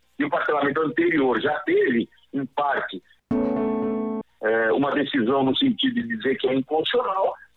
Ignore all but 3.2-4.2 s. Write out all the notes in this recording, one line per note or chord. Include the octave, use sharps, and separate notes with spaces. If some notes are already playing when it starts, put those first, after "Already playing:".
A3 B3 C#4
A3
A3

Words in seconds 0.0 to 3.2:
e o parcelamento anterior já teve, em parte,